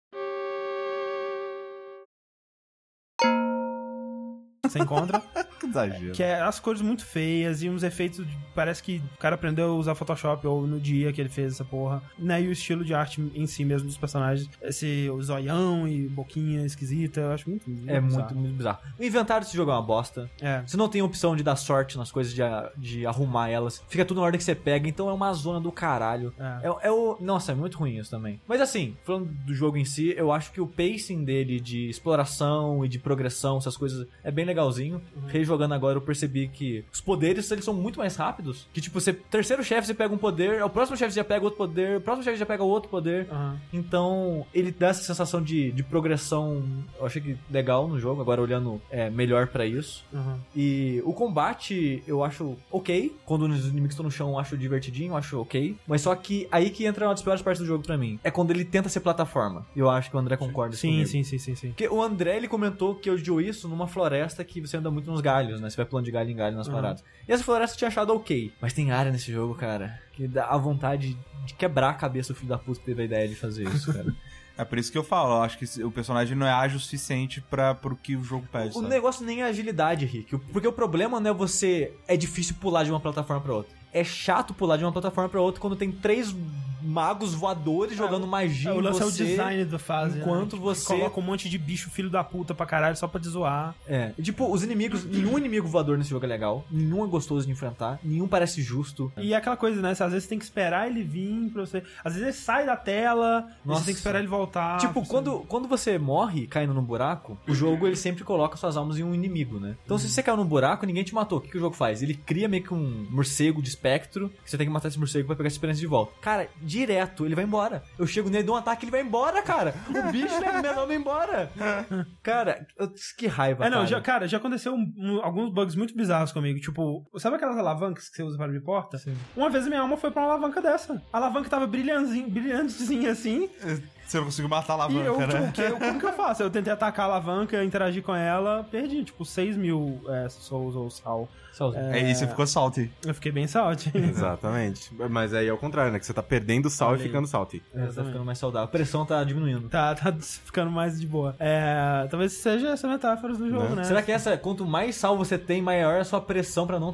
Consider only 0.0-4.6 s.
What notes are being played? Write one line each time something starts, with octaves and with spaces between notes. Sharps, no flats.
G4 C#5
A#3 C5 A#5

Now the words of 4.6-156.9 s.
que você encontra. Que exagero. Que é as cores muito feias e uns efeitos. Parece que o cara aprendeu a usar Photoshop ou no dia que ele fez essa porra. Né? E o estilo de arte em si mesmo dos personagens. Esse zoião e boquinha esquisita. Eu acho muito. É muito, bizarro. muito bizarro. O inventário desse jogo é uma bosta. É. Você não tem opção de dar sorte nas coisas, de, de arrumar elas. Fica tudo na ordem que você pega, então é uma zona do caralho. É. É, é o. Nossa, é muito ruim isso também. Mas assim, falando do jogo em si, eu acho que o pacing dele de exploração e de progressão, essas coisas, é bem legalzinho. Rejogando agora, eu percebi que os poderes eles são muito mais rápidos. Que tipo, você. Terceiro chefe você pega um poder, o próximo chefe já pega outro poder, o próximo chefe já pega outro poder. Aham. Então, ele dá essa sensação de, de progressão, eu achei que legal no jogo, agora olhando é, melhor pra isso. Aham. E o combate eu acho ok. Quando os inimigos estão no chão, eu acho divertidinho, eu acho ok. Mas só que aí que entra uma das piores partes do jogo pra mim. É quando ele tenta ser plataforma. Eu acho que o André concorda Sim, comigo. sim, sim, sim, sim. Porque o André, ele comentou que odiou isso numa floresta que você anda muito nos galhos, né? Você vai pulando de galho em galho nas Uhum. paradas. E essa floresta eu tinha achado ok. Mas tem área nesse jogo, cara, que dá a vontade de quebrar a cabeça do filho da puta que teve a ideia de fazer isso, cara. É por isso que eu falo, eu acho que o personagem não é ágil o suficiente pra, pro que o jogo pede, O sabe? negócio nem é agilidade, Rick. O- Porque o problema não é você. É difícil pular de uma plataforma pra outra. É chato pular de uma plataforma pra outra quando tem três magos voadores jogando magia É, o lance é o design da fase. enquanto né? você- Coloca um monte de bicho filho da puta pra caralho só pra te zoar. É. E, Tipo, os inimigos. Nenhum inimigo voador nesse jogo é legal. Nenhum é gostoso de enfrentar. Nenhum parece justo. E é aquela coisa, né? Às vezes você tem que esperar ele vir pra você. Às vezes ele sai da tela, Nossa. você tem que esperar ele voltar. tipo, pra você- quando, quando você morre caindo num buraco, o jogo ele sempre coloca suas almas em um inimigo, né? Então se você caiu num buraco, ninguém te matou. O que, que o jogo faz? Ele cria meio que um morcego de espectro, que você tem que matar esse morcego pra pegar essa experiência de volta. Cara, direto, ele vai embora. Eu chego nele, dou um ataque, ele vai embora, cara. O bicho leva meu nome embora. Cara, eu- que raiva, É, não, cara. já, cara, já aconteceu um- um- alguns bugs muito bizarros comigo. Tipo, sabe aquelas alavancas que você usa para abrir porta? Sim. Uma vez minha alma foi pra uma alavanca dessa. A alavanca tava brilhantezinha, brilhantezinha assim. Você não conseguiu matar a e eu, alavanca, tipo, né? o que, eu- como que eu faço? Eu tentei atacar a alavanca, interagir com ela, perdi, tipo, 6 mil é, souls ou sal. É, e você ficou salty. Eu fiquei bem salty. Exatamente. Mas aí é o contrário, né? Que você tá perdendo sal Olha e ficando salty. É, tá ficando mais saudável. A pressão tá diminuindo. tá, tá ficando mais de boa. É, talvez seja essa metáfora do jogo, Né? né? Será que essa, quanto mais sal você tem, maior é a sua pressão pra não